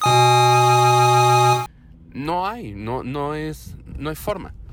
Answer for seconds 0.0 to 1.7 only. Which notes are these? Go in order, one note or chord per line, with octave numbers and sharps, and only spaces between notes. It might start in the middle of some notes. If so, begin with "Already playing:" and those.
B2 G#5 D#6